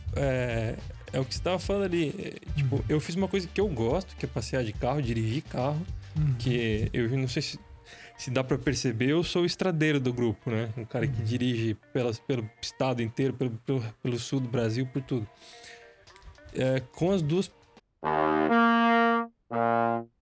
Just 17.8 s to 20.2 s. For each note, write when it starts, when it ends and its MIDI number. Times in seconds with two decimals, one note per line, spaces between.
18.03 18.48 39
18.49 19.21 58
19.51 19.96 46